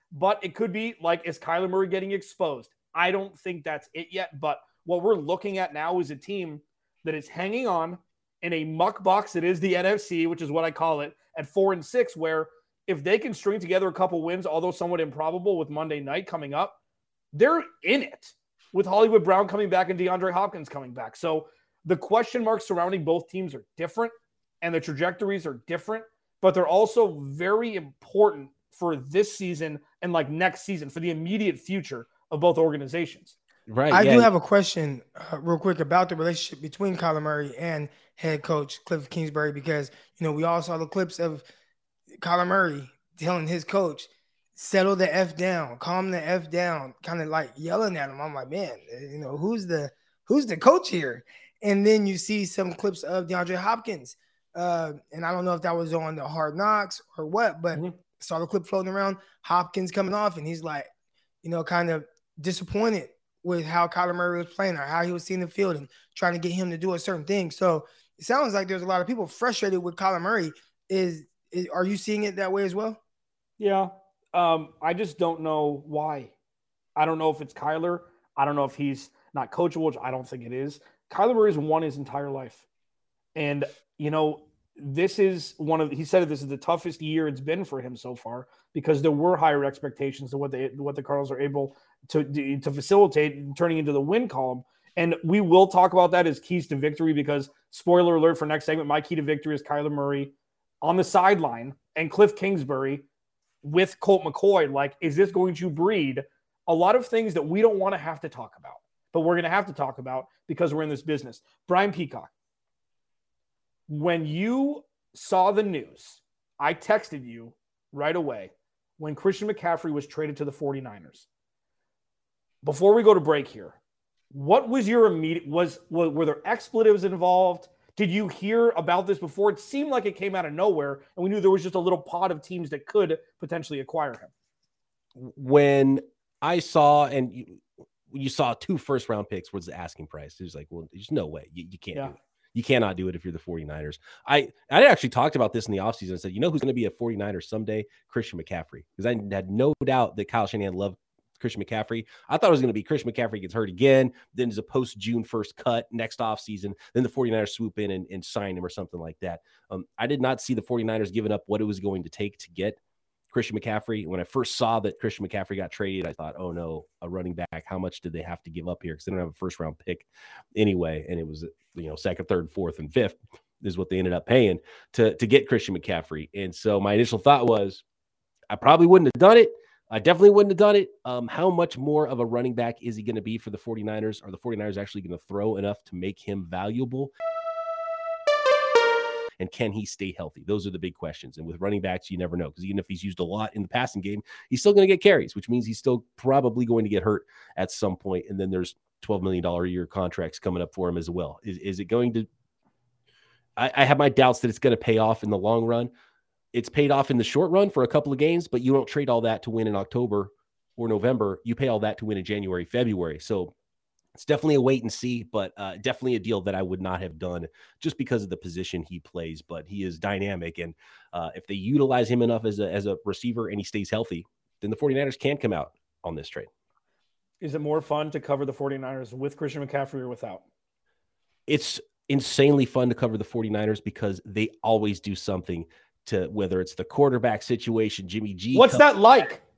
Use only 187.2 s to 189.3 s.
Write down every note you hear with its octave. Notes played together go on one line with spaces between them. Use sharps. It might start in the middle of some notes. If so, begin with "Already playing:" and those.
Already playing: E5
D5
C5
D5
A#4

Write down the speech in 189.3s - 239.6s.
And can he stay healthy? Those are the big questions. And with running backs, you never know because even if he's used a lot in the passing game, he's still going to get carries, which means he's still probably going to get hurt at some point. And then there's $12 million a year contracts coming up for him as well. Is, is it going to? I, I have my doubts that it's going to pay off in the long run. It's paid off in the short run for a couple of games, but you don't trade all that to win in October or November, you pay all that to win in January, February. So it's definitely a wait and see, but uh, definitely a deal that I would not have done just because of the position he plays. But he is dynamic. And uh, if they utilize him enough as a, as a receiver and he stays healthy, then the 49ers can come out on this trade. Is it more fun to cover the 49ers with Christian McCaffrey or without? It's insanely fun to cover the 49ers because they always do something to whether it's the quarterback situation, Jimmy G. What's that like?